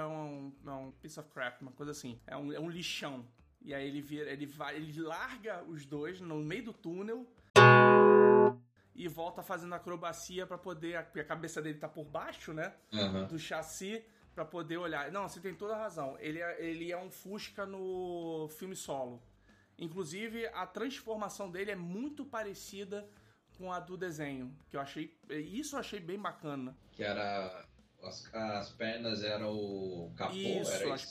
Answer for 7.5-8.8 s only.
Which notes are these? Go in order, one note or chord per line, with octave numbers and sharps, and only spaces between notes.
B2 G#3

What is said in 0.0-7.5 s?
é um, é um piece of crap, uma coisa assim. É um, é um lixão. E aí ele vira, ele vai, ele larga os dois no meio do túnel